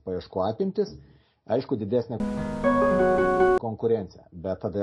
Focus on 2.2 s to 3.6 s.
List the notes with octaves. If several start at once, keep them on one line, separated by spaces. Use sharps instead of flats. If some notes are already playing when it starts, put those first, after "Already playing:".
Already playing: G#3 B3 B4
D#3
B3 C#5
G#4
F#3
F#4
C#4 F#4
F#4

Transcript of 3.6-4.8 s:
konkurencija, bet tada